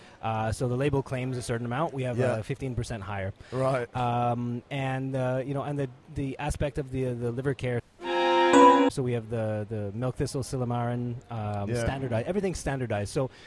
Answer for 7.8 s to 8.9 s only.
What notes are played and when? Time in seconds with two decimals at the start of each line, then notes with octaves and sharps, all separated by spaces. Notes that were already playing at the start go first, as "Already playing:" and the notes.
8.04 C4 F4 G#5 A#5
8.53 C#4 B4